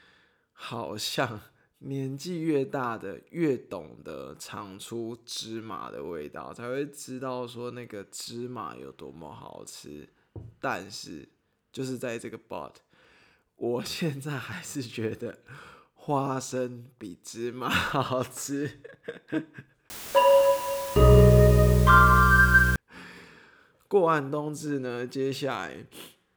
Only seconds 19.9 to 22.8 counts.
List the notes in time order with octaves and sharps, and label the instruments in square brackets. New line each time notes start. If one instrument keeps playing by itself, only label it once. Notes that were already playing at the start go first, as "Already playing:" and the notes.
[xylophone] C#5 B5 F7
[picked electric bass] B1 [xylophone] G#4 [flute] D#5
[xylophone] C6 D6 F6 [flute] G6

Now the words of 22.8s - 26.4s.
过完冬至呢，接下来